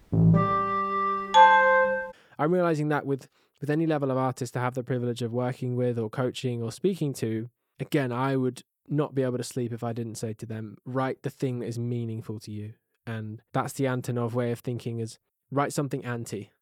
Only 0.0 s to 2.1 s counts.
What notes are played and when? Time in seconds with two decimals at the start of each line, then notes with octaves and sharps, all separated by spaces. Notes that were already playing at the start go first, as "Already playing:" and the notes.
0.13 A1
0.34 G3 G4
1.34 C5 A5